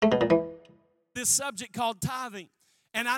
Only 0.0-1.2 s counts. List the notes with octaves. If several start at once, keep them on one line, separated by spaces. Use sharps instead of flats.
A3
B2
A#2
E3